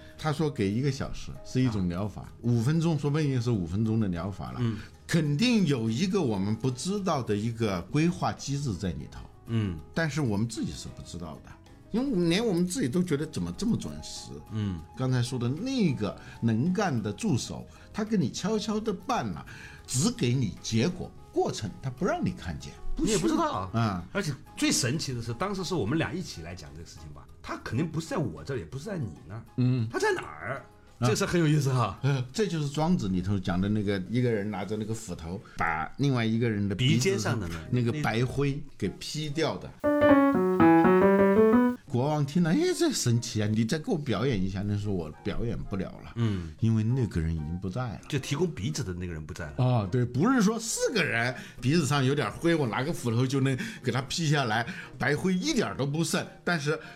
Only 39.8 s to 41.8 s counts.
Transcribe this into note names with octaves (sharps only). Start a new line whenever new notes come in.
D4
D4
C#4
F#3
E3
F#3
G3
G3
A3
B3